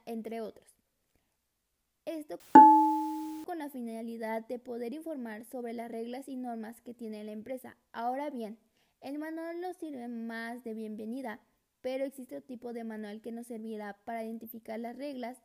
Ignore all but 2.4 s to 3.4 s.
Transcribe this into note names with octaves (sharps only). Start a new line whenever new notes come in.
D#4